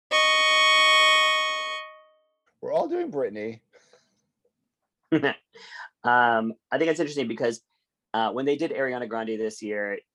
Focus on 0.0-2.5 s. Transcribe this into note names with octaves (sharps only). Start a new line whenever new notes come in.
D#5 C#6